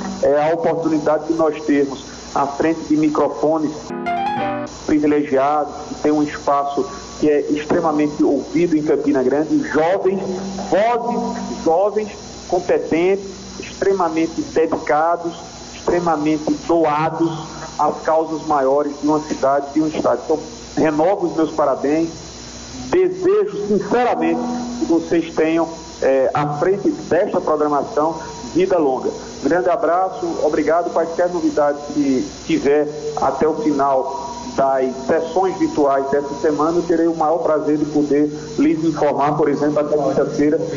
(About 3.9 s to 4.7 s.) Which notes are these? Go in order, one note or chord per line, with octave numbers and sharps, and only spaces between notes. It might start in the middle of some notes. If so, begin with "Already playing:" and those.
Already playing: F3 G#3 B3
F5
G5
G#5
B2 B3 D4 G5